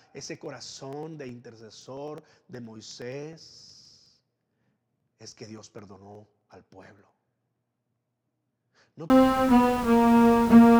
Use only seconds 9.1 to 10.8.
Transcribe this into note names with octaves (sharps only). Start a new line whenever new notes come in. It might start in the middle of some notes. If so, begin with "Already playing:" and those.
Already playing: C4
B3
A#3
A#3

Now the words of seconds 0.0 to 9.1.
ese corazón de intercesor de Moisés es que Dios perdonó al pueblo. No